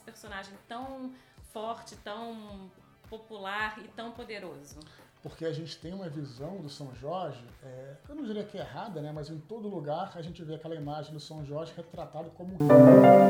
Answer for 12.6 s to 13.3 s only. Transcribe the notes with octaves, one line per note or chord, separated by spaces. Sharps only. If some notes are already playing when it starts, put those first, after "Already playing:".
Already playing: D3
C3 B4 D5
C5 D#5
G3
D5 F5